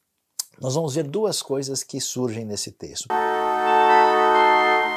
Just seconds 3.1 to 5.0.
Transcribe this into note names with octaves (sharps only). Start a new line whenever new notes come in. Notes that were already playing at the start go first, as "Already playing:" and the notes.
Already playing: A3 D#4 F#4 A4
A5
B5
C6
D#4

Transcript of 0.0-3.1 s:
nós vamos ver duas coisas que surgem nesse texto.